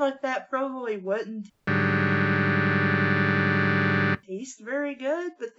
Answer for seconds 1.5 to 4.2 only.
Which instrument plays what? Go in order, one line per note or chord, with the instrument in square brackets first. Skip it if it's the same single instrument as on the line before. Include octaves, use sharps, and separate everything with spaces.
[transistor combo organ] G#2 D3 F#3 G3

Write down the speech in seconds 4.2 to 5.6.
taste very good. But